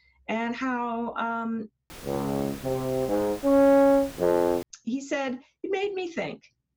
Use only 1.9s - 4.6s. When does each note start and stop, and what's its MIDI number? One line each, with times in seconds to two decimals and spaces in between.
2.06 2.53 37
2.64 3.08 48
3.09 3.34 44
3.45 4.03 61
4.20 4.59 41